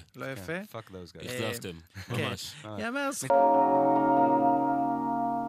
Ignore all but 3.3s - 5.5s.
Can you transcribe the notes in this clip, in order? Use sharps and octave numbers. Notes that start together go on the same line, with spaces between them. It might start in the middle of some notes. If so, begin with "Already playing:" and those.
Already playing: A#3 C#4 G#4 A#4 C#5
F#3 D#4
C#3 F#3 F#4
C#3
D#4
F#3
A#3 A#4
F#3
A#2 A#3 A#4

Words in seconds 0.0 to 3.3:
לא יפה. Fuck those guys. אה, אכזבתם, כן. ממש. יאמר זכות.